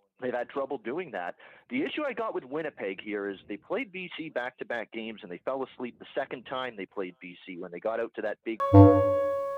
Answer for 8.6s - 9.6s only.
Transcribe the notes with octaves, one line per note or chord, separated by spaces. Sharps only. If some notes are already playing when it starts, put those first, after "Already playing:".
Already playing: C#5
G2